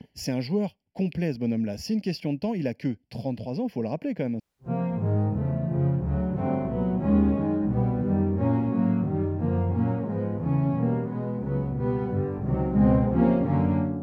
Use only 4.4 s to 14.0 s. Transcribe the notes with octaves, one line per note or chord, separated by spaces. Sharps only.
C3 F3 A#3
G#2 D#3 G#3
E2 C#3 F3 A3
F2 C#3 F3
D2 C#3 F#3
G2 D3 F#3 A3 C4
C2 A#2 F#3 B3
D#2 D#3 G#3 C#4
F#2 D#3 G#3
C2 B2 G3 B3
F#2 D#3 G3
A#2 F#3 A#3 C#4
A2 F#3 A#3
F#2 D#3 G3
F#2 D3 F3 A#3
A#2 F#3 A#3 C#4
G#2 F3 G#3 B3
E2 C#3 E3 A3 C#4
B2 G3 A#3
B2 G#3 B3
C#2 C#3 F#3 B3
B2 G3 B3
G2 D3 G3
C#2 C3 D#3 F#3
C#2 B2 G#3 C4
D2 C3 F3 A#3 C#4
F#2 D3 F#3 A#3 C#4